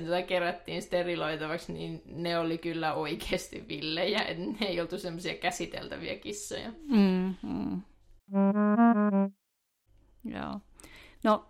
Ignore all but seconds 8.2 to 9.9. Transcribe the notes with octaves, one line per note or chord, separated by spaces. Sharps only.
G3
G#3
A#3
G#3
G3